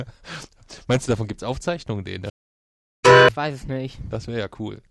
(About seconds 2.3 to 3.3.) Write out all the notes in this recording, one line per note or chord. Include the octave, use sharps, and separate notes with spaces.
C3 F3 G#3 B4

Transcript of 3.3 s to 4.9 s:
ich weiß es nicht. Das wäre ja cool.